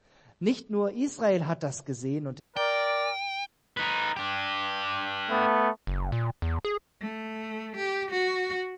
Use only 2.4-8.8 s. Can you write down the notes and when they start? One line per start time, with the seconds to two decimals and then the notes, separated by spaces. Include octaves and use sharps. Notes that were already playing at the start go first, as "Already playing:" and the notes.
2.56 A#4 D5 G5
3.77 D#4 B4
4.16 D4 G4
5.28 A3 B3
5.87 F#1
6.12 A#2
6.42 E2
6.65 G#4
7.01 A3
7.76 G4
8.11 F#4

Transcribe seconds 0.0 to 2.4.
Nicht nur Israel hat das gesehen und